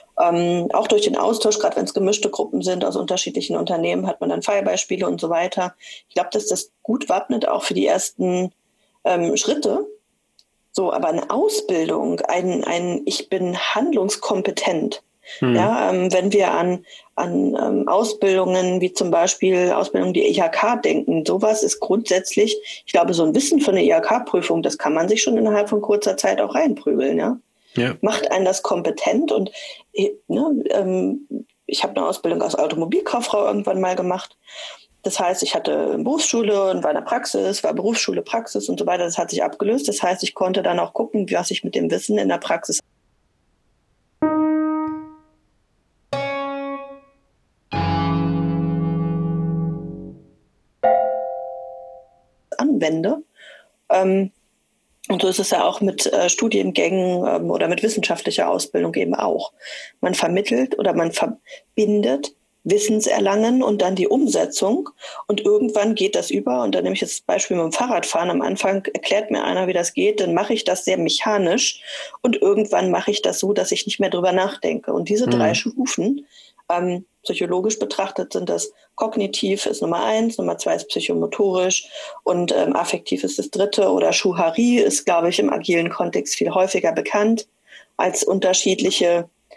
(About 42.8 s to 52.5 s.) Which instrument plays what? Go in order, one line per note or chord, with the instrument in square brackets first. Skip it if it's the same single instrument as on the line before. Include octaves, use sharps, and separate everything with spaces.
[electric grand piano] D#4
[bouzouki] C#4
[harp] F#1 [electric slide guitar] E3 G#5
[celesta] C5 E5 F5 G5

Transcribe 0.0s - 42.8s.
ähm, auch durch den Austausch, gerade wenn es gemischte Gruppen sind aus unterschiedlichen Unternehmen, hat man dann Fallbeispiele und so weiter. Ich glaube, dass das gut wappnet auch für die ersten ähm, Schritte. So, aber eine Ausbildung, ein, ein Ich bin handlungskompetent, hm. Ja, ähm, wenn wir an, an ähm, Ausbildungen wie zum Beispiel Ausbildung die IHK denken, sowas ist grundsätzlich, ich glaube, so ein Wissen für eine IHK-Prüfung, das kann man sich schon innerhalb von kurzer Zeit auch reinprügeln. Ja? ja. Macht einen das kompetent und äh, ne, ähm, ich habe eine Ausbildung als Automobilkauffrau irgendwann mal gemacht. Das heißt, ich hatte Berufsschule und war in der Praxis, war Berufsschule, Praxis und so weiter. Das hat sich abgelöst. Das heißt, ich konnte dann auch gucken, was ich mit dem Wissen in der Praxis